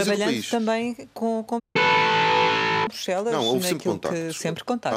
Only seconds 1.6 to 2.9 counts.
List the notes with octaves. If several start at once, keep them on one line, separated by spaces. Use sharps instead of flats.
A4 B4